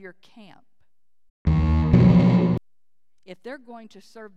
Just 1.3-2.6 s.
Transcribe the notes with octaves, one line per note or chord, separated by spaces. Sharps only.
D#2
B2 F3 F#3